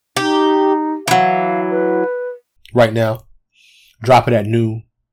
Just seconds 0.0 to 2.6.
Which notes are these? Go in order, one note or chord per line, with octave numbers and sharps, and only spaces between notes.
D#4 G4
E3 F#3 F5
B4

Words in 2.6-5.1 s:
right now. Drop it at noon